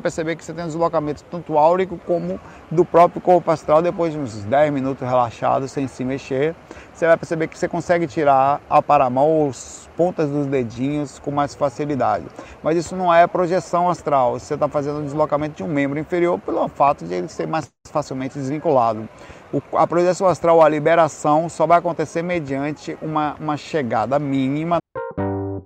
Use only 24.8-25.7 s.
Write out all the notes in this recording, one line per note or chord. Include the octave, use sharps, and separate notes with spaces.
A#4 C5
G2 G3 F#5 A#5